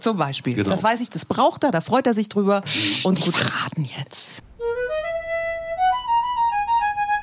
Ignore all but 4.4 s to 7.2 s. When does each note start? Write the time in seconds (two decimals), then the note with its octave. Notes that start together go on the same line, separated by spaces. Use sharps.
4.59 A#4
4.74 B4
4.88 D#5
5.03 E5
5.18 E5
5.76 F#5
5.91 B5
6.07 A#5
6.22 B5
6.36 A#5
6.51 G#5
6.66 A#5
6.80 G#5
6.95 G#5
7.07 G#5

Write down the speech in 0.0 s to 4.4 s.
Zum Beispiel. Genau. Das weiß ich, das braucht er, da freut er sich drüber. Und gut. verraten jetzt.